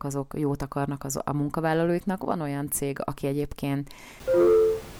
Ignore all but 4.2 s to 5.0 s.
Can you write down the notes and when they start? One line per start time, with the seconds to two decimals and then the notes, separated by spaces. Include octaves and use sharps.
4.28 C5
4.34 F4
4.40 A4